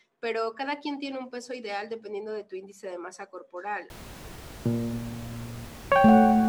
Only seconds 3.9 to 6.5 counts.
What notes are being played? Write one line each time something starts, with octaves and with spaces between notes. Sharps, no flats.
A#2
C#5 G5
A3 F#5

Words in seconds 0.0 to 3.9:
pero cada quien tiene un peso ideal dependiendo de tu índice de masa corporal.